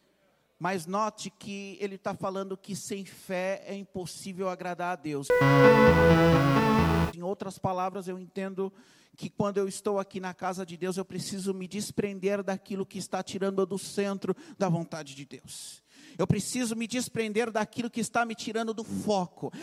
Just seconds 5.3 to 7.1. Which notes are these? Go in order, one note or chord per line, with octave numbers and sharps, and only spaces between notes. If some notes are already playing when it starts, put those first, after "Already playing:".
Already playing: B4
C#3
A3
E2
E3
C#3
A3
E2